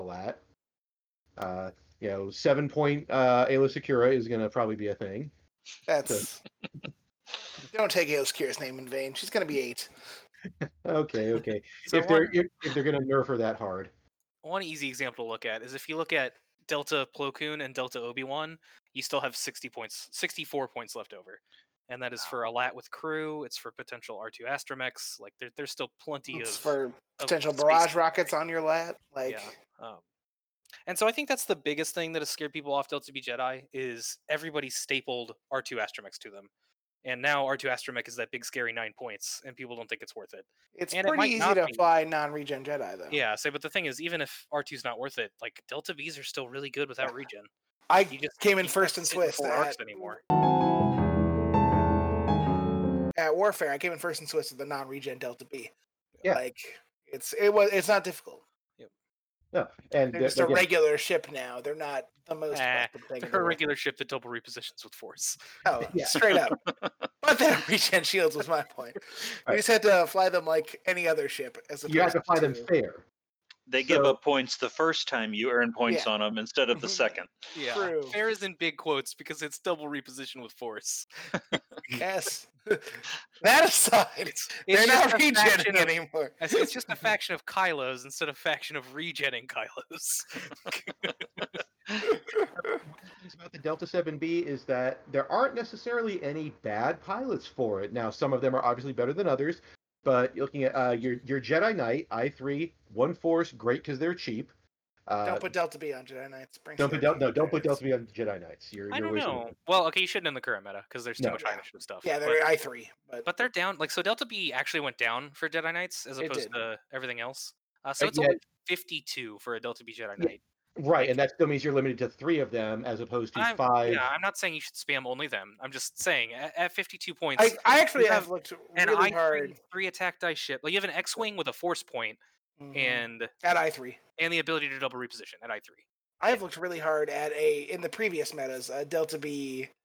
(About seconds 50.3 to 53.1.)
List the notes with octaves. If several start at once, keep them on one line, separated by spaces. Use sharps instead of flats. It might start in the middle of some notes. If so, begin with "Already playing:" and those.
Already playing: D#3 F#3 C4 E4 F#5 A5
C4 G#5
E4 G#5
C3
E2
E3
A3
C3 A5
E2
E3
A3
D#3 G#5
F#2
A3
C4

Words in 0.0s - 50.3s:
lat. Uh, you know, seven point uh, Aayla Secura is going to probably be a thing. That's. Don't take Eos Secura's name in vain. She's gonna be eight. Okay, okay. So if they're if, if they're going to nerf her that hard. one easy example to look at is if you look at Delta Plo Koon and Delta Obi Wan, you still have sixty points, sixty-four points left over, and that is for a lat with crew. It's for potential R two Astromechs. Like there, there's still plenty It's of for potential space barrage rockets on your lat. Like, yeah. Um, and so I think that's the biggest thing that has scared people off Delta B Jedi is everybody stapled R2 Astromechs to them. And now R2 Astromech is that big scary nine points, and people don't think it's worth it. it's and pretty might easy to be. fly non-regen Jedi though. Yeah, so but the thing is, even if R2's not worth it, like Delta Bs are still really good without regen. I You just came in first can't and sit in Swiss four arcs at, anymore.